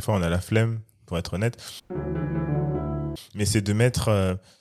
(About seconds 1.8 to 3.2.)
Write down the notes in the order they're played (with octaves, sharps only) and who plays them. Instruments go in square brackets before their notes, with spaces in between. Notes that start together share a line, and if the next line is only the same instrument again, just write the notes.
[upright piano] F#3
[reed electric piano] D2 [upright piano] E3
[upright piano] E3
[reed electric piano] D2
[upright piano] E3
[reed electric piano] D3
[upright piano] F#3
[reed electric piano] D2 [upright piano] E4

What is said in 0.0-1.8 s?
fois on a la flemme, pour être honnête,